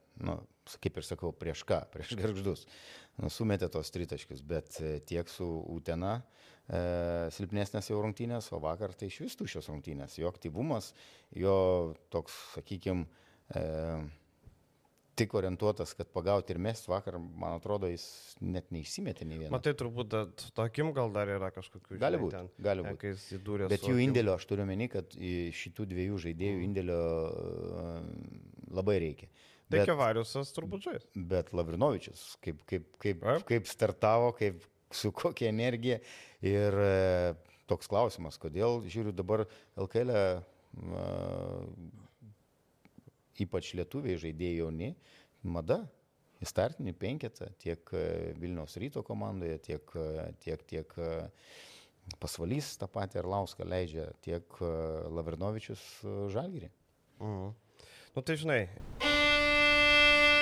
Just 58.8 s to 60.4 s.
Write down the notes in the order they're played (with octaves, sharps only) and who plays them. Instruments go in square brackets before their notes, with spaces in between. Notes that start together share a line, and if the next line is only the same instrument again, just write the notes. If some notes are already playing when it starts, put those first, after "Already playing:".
[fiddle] D4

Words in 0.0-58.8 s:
nu, kaip ir sakau, prieš ką, prieš garždus, nu, sumetė tos tritaškius, bet tiek su Utena e, silpnesnės jau rungtynės, o vakar tai iš vis tušios rungtynės. Jo aktyvumas, jo toks, sakykime, e, tik orientuotas, kad pagauti ir mest vakar, man atrodo, jis net neišsimetė nei vieną. Matai, turbūt tokim gal dar yra kažkokių žinių. Gali būti, gali būti. Bet jų indėlio, aš turiu meni, kad šitų dviejų žaidėjų mm. indėlio labai reikia. Tai Kevariusas turbūt žais. Bet Lavrinovičius, kaip, kaip, kaip, kaip startavo, kaip su kokia energija. Ir e, toks klausimas, kodėl, žiūriu, dabar LKL, e, ypač lietuviai žaidėjai jauni, mada į startinį penketą tiek e, Vilniaus ryto komandoje, tiek, tiek, tiek pasvalys tą patį Arlauską leidžia, tiek Lavrinovičius Žalgirį. Mhm. Nu tai žinai,